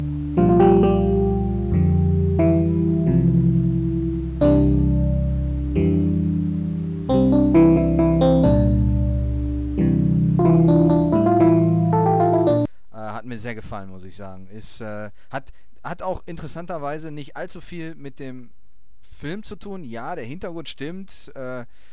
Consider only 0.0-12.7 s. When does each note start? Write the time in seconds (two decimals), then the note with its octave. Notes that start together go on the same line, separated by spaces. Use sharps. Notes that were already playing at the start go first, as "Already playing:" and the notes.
Already playing: D2 D3 D4
0.37 C2 A#2 F3 G3 F4
0.49 F4
0.60 G3 G4
0.83 G3 G4
1.72 F2 D3 F3
2.39 E3 E4
3.07 C2 C3 F3
4.41 C2 C3 E3 G3 D4
5.76 F2 E3 G3
7.09 C2 C3 G3 C4
7.32 D4
7.54 E3 E4
7.76 E3 E4
7.99 E3 E4
8.21 C4
8.43 C2 A#2 G3 D4
9.78 D2 C3 E3 G3
10.39 F4
10.45 E3 E4
10.68 D4
10.90 D4
11.12 A2 G3 E4
11.26 F4
11.40 E3 E4
11.93 A4
12.06 G4
12.20 F4
12.33 E4
12.47 A#2 D4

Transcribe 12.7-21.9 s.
äh, hat mir sehr gefallen, muss ich sagen. Ist, äh, hat, hat auch interessanterweise nicht allzu viel mit dem Film zu tun. Ja, der Hintergrund stimmt, äh,